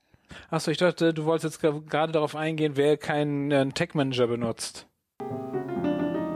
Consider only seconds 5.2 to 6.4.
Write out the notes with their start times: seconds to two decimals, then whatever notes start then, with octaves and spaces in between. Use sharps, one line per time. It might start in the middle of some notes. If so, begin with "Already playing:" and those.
Already playing: C3 A#3 G4 G#4
5.30 C3
5.53 C#3 F#4
5.68 F4
5.76 F2
5.84 D4
5.98 E3 D4
6.14 D#4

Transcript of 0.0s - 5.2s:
Achso, ich dachte, du wolltest jetzt gerade darauf eingehen, wer keinen äh, Tag Manager benutzt.